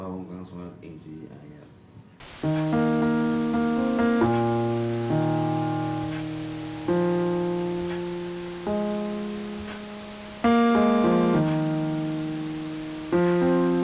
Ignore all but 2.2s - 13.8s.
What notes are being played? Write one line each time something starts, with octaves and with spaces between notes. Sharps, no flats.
D#3
A#3
A#3
A#3
C4
A#3
A#2
D#3
F3
G#3
A#3
G#3
F3
D#3
F3
C4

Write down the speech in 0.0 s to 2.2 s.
wong kang salat ing ayat